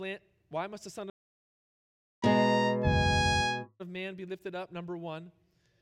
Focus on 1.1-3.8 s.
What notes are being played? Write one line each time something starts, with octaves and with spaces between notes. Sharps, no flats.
B2 G#3 A#5
F#1 B1 E2 G#5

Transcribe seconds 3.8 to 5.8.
of Man be lifted up? Number one,